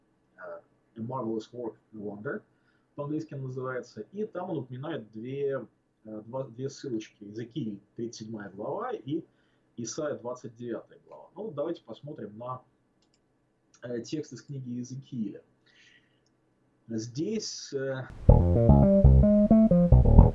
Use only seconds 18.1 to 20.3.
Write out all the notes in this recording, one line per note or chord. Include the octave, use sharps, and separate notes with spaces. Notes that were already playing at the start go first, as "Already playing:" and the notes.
D#1
F2
A#2
C#2
G3
C2
G#3
A3
F3
B1
D1
D1